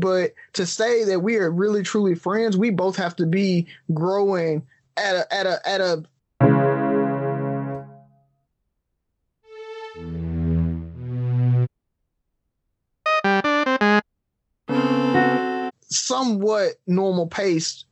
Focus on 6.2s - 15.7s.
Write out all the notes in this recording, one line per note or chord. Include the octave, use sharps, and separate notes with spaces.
C#3 E3 G#3
A4
E2
B2
D#5
G3
D4
C4
G#3
C#3 B3 C4 A4
F#4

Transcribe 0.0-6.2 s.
But to say that we are really truly friends, we both have to be growing at a, at a, at a